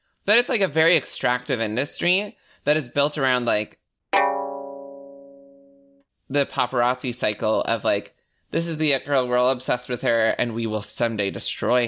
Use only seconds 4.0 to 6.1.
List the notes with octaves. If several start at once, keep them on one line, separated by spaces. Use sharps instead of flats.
C#3 G3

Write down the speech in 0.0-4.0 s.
But it's like a very extractive industry that is built around like